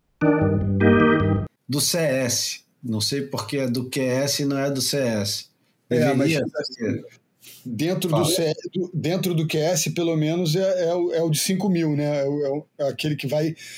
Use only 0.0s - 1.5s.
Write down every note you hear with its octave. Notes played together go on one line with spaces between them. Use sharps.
D#3 D4
G2
G2
A#3 D#4 G4
D#3
G2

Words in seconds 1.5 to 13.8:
do CS. Não sei por que é do QS e não é do CS. É, mas dentro, Fala. do do- dentro do QS, pelo menos, é, é o, é o de 5 mil, né? É, é o- é aquele que vai